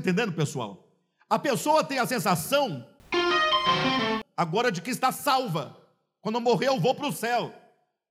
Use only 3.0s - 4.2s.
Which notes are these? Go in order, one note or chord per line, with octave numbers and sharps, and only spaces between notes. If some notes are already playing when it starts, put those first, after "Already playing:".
F4
D#5
C6
F#3 C5
C4
A3